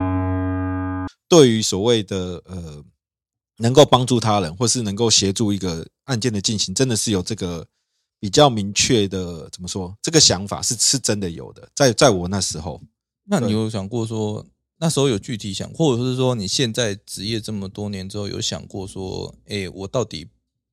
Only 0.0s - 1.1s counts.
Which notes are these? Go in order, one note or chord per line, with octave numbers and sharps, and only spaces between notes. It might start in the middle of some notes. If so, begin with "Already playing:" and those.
Already playing: F#2